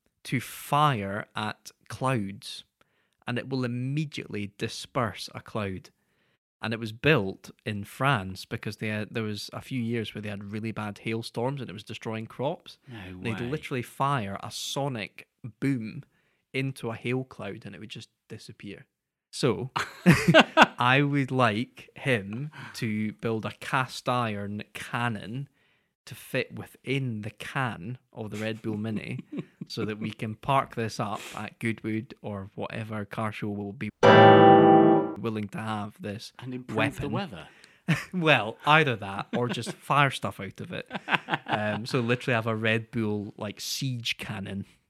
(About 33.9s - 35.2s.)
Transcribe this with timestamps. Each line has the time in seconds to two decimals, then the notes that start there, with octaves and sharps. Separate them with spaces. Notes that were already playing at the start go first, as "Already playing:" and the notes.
34.03 F2 A2 D#3 E3 G3